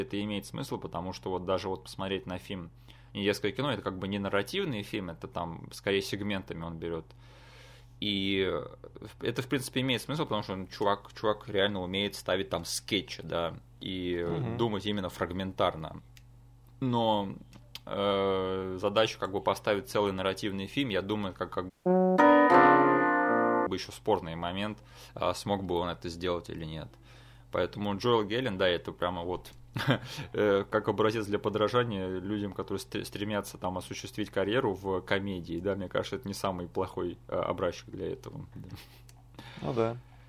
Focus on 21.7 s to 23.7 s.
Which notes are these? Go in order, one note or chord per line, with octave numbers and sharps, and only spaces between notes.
F#3
B3 D4 A#4
C#3 F3 C4 D4
A#2